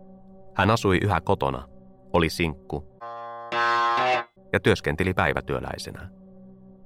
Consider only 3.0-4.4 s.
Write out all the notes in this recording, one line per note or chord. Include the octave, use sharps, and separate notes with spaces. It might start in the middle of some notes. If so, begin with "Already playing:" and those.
Already playing: A#2
A#2
B2
A#2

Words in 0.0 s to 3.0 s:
Hän asui yhä kotona, oli sinkku